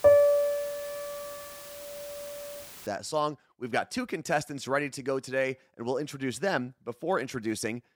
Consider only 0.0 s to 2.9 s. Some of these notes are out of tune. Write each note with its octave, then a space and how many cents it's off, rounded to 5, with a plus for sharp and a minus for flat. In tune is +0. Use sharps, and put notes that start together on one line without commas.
D5 -30